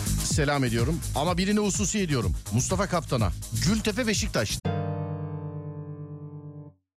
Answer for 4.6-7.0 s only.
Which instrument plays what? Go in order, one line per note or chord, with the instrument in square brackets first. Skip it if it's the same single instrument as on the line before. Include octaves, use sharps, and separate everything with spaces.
[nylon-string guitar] G2 D3 D#3 F5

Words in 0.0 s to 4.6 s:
selam ediyorum. Ama birini hususi ediyorum. Mustafa Kaptan'a. Gültepe Beşiktaş